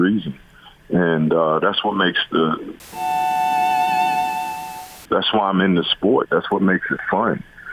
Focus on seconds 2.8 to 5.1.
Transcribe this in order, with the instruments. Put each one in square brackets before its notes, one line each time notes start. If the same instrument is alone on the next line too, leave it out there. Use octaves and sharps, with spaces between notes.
[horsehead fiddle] F#5 A5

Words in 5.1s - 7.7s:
That's why I'm in the sport. That's what makes it fun